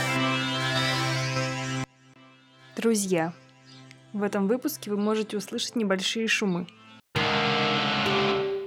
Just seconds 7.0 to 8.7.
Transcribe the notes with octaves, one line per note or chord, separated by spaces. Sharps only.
C#2 D3 D#3
G4